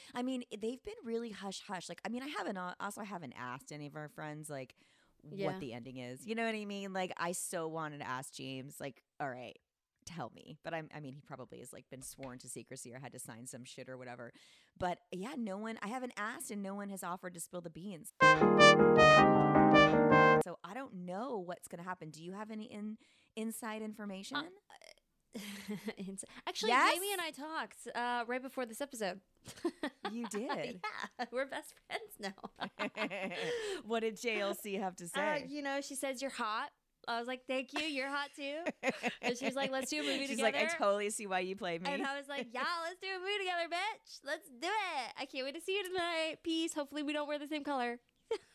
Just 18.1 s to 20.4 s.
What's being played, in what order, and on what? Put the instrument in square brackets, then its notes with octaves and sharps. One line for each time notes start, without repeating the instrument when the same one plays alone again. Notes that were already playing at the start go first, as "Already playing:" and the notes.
[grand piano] D#3 [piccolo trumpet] C5
[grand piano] G3 A#3 F4 G#4
[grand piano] D#3 [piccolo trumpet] D5
[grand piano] G3 A#3 F4 G#4
[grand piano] D3 [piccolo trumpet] D#5
[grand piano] G#3 C4 D#4 G4
D3
G#3 C4 D#4 G4
[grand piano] D#3 [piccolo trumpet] D5
[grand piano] A#3 D4
[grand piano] D#3 [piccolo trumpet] C5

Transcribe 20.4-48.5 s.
So I don't know what's going to happen. Do you have any in inside information? Uh, Actually, Yes? Jamie and I talked uh, right before this episode. you did. yeah, we're best friends now. what did JLC have to Uh, say? you know, she says you're hot. I was like, thank you, you're hot too. and she was like, let's do a movie She's together. like, I totally see why you played me. And I was like, yeah, let's do a movie together, bitch. Let's do it. I can't wait to see you tonight. Peace. Hopefully, we don't wear the same color.